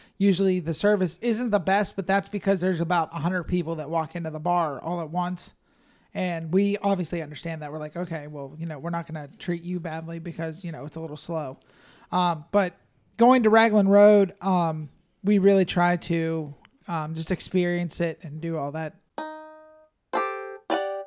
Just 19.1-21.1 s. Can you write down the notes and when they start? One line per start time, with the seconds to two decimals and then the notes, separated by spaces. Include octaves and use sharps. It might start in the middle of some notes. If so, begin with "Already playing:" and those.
19.18 D#4
20.13 G4 A4 C5
20.70 G4 D5 D#5 F#5